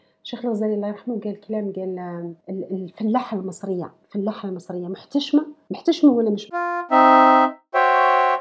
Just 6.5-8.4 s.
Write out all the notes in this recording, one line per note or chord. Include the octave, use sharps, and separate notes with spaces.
F4
C4 D#4 E5
F#4 C5 C#5 E5 G5